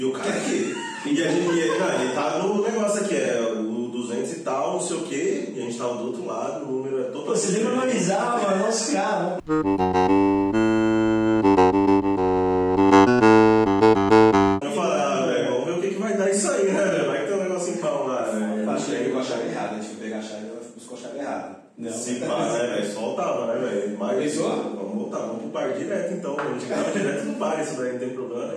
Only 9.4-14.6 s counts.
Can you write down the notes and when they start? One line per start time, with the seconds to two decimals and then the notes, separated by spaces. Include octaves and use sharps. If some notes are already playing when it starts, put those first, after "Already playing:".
9.49 D#3
9.63 G2
9.78 F#2
9.93 F#2
10.08 G2
10.53 A2
11.43 G2
11.57 F#2
11.72 G2
11.87 G2
12.02 G2
12.17 F#2
12.77 G2
12.91 G2
13.06 B2
13.21 A2
13.65 G2
13.81 A2
13.95 G2
14.10 A2
14.33 G2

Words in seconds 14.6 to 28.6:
Eu falei, ah, velho, vamos ver o que, que vai dar isso aí, né, velho? Vai que tem um negócio em pau lá, né? Eu achei com a chave errada, a gente foi pegar a chave e buscou a chave errada. Não. Se pá, né, velho? Soltava, né, velho? Mas Pensou? vamos voltar, vamos pro bar direto então. A gente grava direto no bar, isso daí não tem problema.